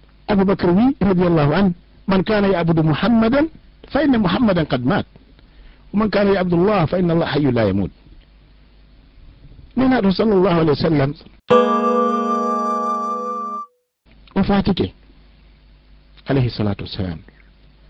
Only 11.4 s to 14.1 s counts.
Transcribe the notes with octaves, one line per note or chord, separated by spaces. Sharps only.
G#3 A#3 B4 D6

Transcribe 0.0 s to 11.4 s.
aboubacre wi radiallahu an man kana yabudu muhammadan fa inna muhammadan qad mat ومن كان يعبد الله فإن الله حي لا يموت nenaɗo sallllahu alih wa sallam